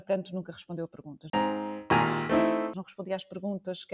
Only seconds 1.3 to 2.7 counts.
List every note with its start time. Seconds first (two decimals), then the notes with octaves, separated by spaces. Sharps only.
1.33 G#2 C4 A#5
1.90 G#1 A#2 G4 G#5 A#5
2.29 A3 C4 D#4 E4